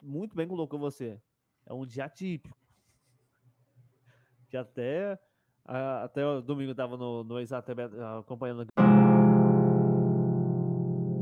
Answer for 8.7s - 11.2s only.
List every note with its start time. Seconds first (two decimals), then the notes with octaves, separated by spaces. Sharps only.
8.77 G#2 C3 E3 F3 G#3